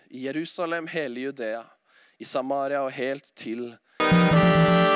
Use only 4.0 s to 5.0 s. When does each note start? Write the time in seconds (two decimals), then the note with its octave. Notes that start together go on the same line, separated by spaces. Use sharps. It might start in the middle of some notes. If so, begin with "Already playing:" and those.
Already playing: D#3 G3 B3 D#4
4.11 F3
4.30 E3 A3 D4 G4
4.43 F3
4.55 E3
4.68 F3